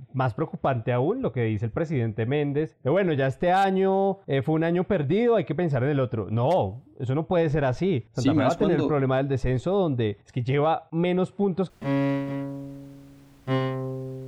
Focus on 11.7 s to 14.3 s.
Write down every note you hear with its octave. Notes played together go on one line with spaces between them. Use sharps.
C#3
C3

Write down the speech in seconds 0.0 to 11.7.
más preocupante aún lo que dice el presidente Méndez, bueno, ya este año eh, fue un año perdido, hay que pensar en el otro. No, eso no puede ser así. Santa Fe va a tener el problema del descenso donde es que lleva menos puntos